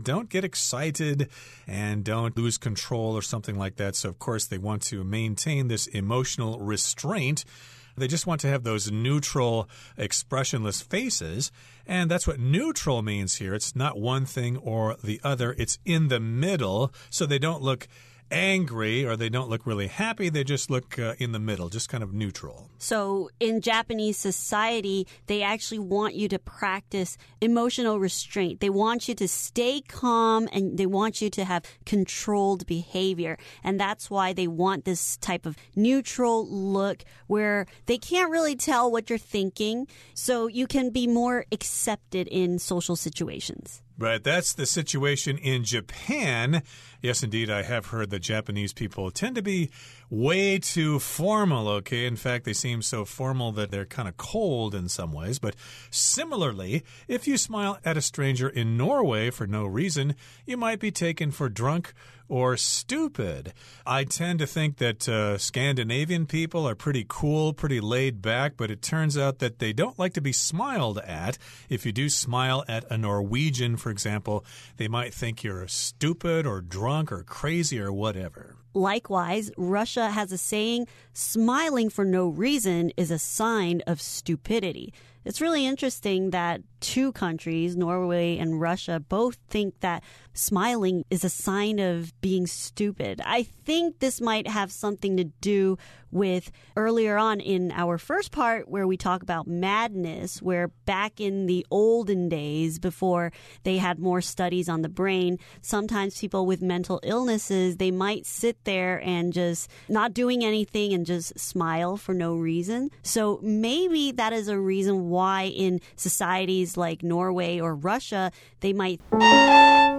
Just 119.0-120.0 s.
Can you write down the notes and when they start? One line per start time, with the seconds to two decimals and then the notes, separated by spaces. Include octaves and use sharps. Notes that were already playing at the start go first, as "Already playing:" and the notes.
119.12 A3 A4
119.22 A#5
119.31 C#4 C#5
119.51 A5